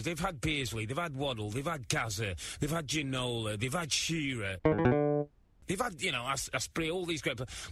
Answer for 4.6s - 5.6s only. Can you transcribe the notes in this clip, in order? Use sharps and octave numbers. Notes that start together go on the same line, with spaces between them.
D#3
G#2
E3
B2
D3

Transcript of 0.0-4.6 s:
They've had Beardsley, they've had Waddle, they've had Gazza, they've had Ginola, they've had Shearer,